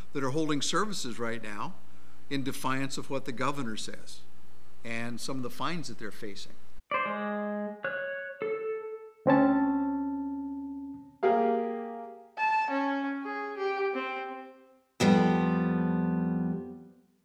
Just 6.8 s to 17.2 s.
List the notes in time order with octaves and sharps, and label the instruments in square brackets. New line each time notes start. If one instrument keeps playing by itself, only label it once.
[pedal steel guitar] C5 D5
G#3
C#5 F#6
A4
[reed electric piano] D2 C4 C#4 A5
[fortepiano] A#3 G4 G#4 F5
[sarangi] A5
C#4
G#4
G4
C4
[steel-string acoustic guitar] F2 F3 G3 B3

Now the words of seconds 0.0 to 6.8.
that are holding services right now in defiance of what the governor says and some of the fines that they're facing